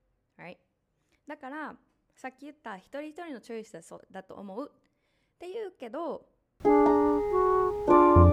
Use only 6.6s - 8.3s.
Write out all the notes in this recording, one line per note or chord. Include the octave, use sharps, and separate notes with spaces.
D4 G#4
A#5
F#4
D4 F4 D5
F2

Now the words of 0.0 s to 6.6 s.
はいだからさっき言った一人一人のチョイスだそうだと思う。って言うけど